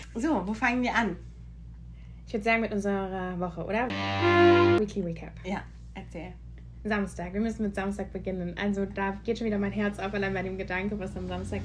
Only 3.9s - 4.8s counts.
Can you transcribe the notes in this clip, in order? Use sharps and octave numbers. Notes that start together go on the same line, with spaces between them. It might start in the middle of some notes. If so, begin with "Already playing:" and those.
Already playing: G2
F4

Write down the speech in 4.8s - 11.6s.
Weekly Recap. Ja, erzähl. Samstag. Wir müssen mit Samstag beginnen. Also da geht schon wieder mein Herz auf, allein bei dem Gedanke, was am Samstag